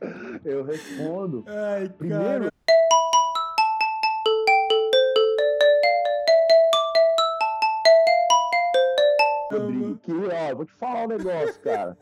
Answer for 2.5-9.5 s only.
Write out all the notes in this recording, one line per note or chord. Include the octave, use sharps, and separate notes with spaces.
E5
B5
B5
E6
A5
A5
A5
A4
G5
A4
C5
A4
D5
D5
F5
D5
E5
E5
D6
E5
E6
A5
A5
E5
F5
B5
F5
C5
D5
A5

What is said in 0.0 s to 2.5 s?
Eu respondo. Ai, Primeiro.